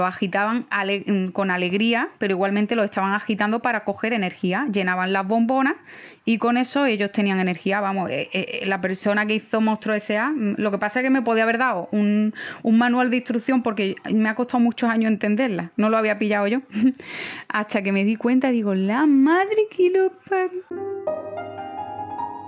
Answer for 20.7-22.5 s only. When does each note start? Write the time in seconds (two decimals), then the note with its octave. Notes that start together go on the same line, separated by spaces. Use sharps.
20.71 F4
20.76 G4
21.07 D#5
21.37 F5
21.58 G5
21.77 G#5
21.98 G#5
22.10 G#5
22.18 A#5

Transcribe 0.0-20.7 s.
agitaban mm, con alegría, pero igualmente lo estaban agitando para coger energía, llenaban las bombonas y con eso ellos tenían energía. Vamos, eh, eh, la persona que hizo Monstruo S.A., mm, lo que pasa es que me podía haber dado un, un, manual de instrucción porque me ha costado muchos años entenderla, no lo había pillado yo, hasta que me di cuenta, digo, la madre que lo